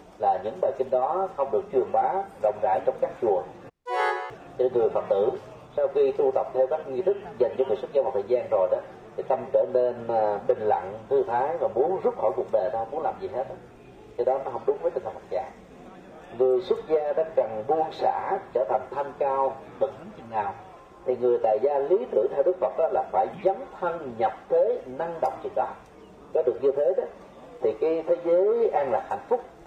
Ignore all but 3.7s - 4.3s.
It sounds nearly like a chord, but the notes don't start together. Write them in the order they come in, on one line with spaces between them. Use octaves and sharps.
B4 F#4 C#5 A4 G#4